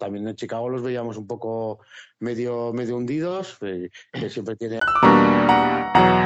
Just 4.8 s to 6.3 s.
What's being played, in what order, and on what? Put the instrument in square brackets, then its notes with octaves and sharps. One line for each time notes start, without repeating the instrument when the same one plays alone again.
[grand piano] F#6
E6
D6
[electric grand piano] E2 B2 G3 A#3 D4 [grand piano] A#5 C#6
[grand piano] F#5 A#5
[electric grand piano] E2 B2 F#3 [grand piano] F#5 A#5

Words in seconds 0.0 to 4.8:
También en Chicago los veíamos un poco medio, medio hundidos, eh, que siempre tiene